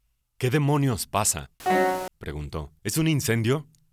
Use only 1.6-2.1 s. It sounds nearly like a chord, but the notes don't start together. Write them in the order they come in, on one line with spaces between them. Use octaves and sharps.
F#4 F#3 C#4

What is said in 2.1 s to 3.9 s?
preguntó. ¿Es un incendio?